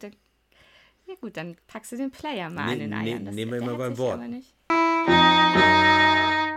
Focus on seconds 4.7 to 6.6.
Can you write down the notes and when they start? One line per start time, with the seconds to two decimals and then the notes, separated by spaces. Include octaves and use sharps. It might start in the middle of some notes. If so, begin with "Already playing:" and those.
Already playing: E4
5.07 F2 F3 D#4
5.55 F#2 F#3 D#4